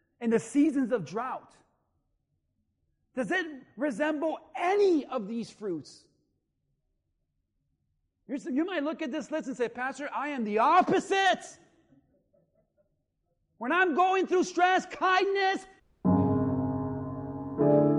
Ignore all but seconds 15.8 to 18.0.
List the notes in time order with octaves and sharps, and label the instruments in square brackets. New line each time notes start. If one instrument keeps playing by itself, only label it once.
[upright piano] G#1 F#2 C#3 G#3
D3 A3 E4 G#4 D5